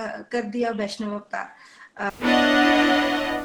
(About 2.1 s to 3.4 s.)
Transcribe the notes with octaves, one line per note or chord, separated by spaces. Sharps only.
B3 D4 E4 C#5 D#5 F#5